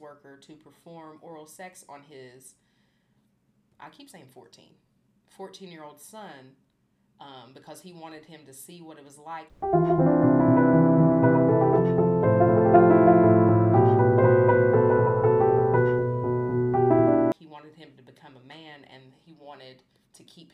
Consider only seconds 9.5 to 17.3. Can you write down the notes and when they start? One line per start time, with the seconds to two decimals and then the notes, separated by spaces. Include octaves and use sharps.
9.62 G4
9.73 E3 F4
9.90 F4
9.98 E3 C4
10.06 D4
10.22 C3 D4
10.39 E4
10.48 C3
10.56 B4
10.73 E3
10.98 E3
11.22 C3 B4
11.35 B4
11.48 C3 A4
11.61 G4
11.73 F3 A4
11.98 F3 A4
12.23 A2 C5
12.40 F4
12.48 A2
12.57 A4
12.65 G4
12.73 F3 F4
12.90 E4
12.98 F3
13.06 F4
13.23 A2
13.48 A2
13.73 B2 G4
13.98 B2 B4
14.18 C5
14.23 B2 B4
14.48 B2 B4
14.73 B2 A4
14.90 B4
14.98 B2
15.07 B4
15.24 B2 A4
15.40 G4
15.49 B2
15.57 A4
15.73 B2 B4
15.98 B2
16.23 B2
16.49 B2
16.74 B2 G4
16.90 E4
16.99 B2
17.07 D4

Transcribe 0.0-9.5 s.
worker to perform oral sex on his, I keep saying 14, 14 year old son um, because he wanted him to see what it was like.